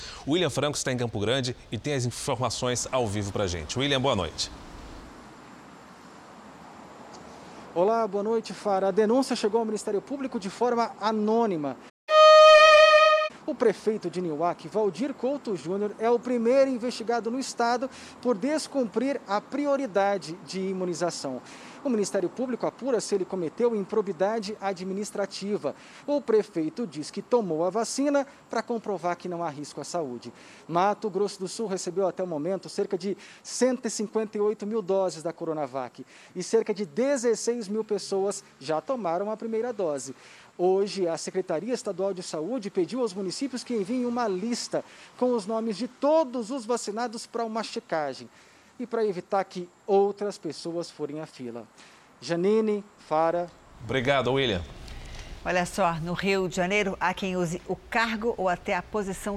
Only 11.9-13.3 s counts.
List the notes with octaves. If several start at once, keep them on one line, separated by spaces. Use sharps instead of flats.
D#5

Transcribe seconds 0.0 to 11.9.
William Franco está em Campo Grande e tem as informações ao vivo para gente. William, boa noite. Olá, boa noite, Fara. A denúncia chegou ao Ministério Público de forma anônima.